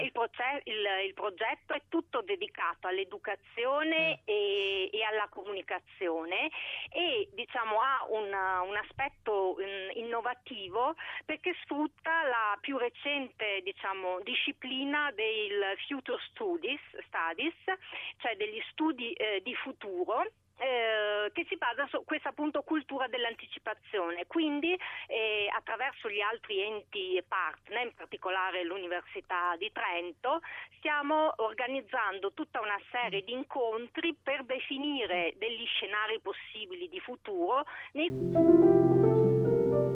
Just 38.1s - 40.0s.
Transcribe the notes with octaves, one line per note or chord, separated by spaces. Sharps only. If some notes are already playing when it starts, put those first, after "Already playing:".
Already playing: C3
F3
C3 E4
F4
F3 G4
C3
G4
C3 A4
G3
C3 A#4
C3
D5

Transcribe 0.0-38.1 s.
il, proce- il, il, progetto è tutto dedicato all'educazione eh. e, e, alla comunicazione e diciamo, ha un, un aspetto um, innovativo perché sfrutta la più recente diciamo, disciplina del Future Studies, studies cioè degli studi eh, di futuro eh, che si basa su questa appunto cultura dell'anticipazione. Quindi eh, attraverso gli altri enti partner, in particolare l'Università di Trento, stiamo organizzando tutta una serie di incontri per definire degli scenari possibili di futuro nei